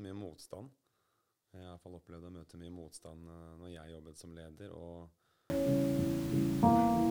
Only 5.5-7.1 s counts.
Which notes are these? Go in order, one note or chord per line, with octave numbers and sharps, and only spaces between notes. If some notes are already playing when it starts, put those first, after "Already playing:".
Already playing: E2 C#4
C#3 E3 G3
E2
C#3 E3 G3
E2 A#3
E3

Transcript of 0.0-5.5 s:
mye motstand Jeg har i hvert fall opplevd å møte mye motstand eh, når jeg jobbet som leder, og